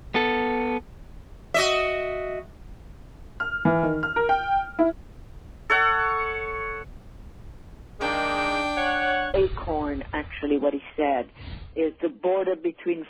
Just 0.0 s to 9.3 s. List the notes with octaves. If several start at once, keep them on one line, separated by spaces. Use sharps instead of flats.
B3 A4
F#4 D#5 E5
F6
E3
D#3
F6
A#4
G5
E4
A4 C#5 F#5
D#3 G#3 A#3 D4 G5
C#5 F#5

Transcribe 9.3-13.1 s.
acorn, actually, what he said, is the border between